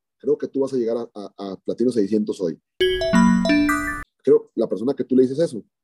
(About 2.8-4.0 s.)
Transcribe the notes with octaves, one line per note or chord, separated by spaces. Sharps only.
F#4 G#6 G7
E5
F#3 A#3 B5
D4 E5
D6 D#6 F#6 G6 B6
A6